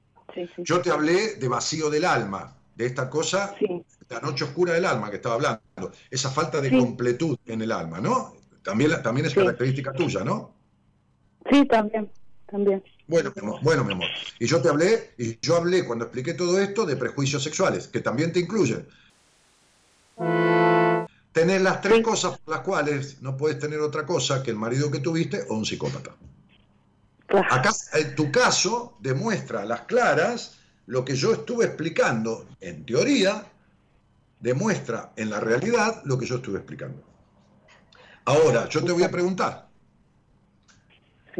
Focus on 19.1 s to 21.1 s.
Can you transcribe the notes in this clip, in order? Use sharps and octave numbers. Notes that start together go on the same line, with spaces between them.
E3 F3 A3 F4 A4 B4